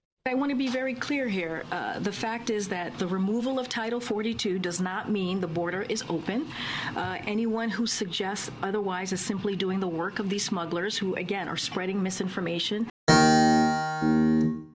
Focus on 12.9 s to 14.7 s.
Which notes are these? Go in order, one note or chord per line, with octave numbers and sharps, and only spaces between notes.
D#2 D#3
D#2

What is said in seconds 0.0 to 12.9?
I want to be very clear here. Uh, the fact is that the removal of Title 42 does not mean the border is open. Uh, anyone who suggests otherwise is simply doing the work of these smugglers who, again, are spreading misinformation.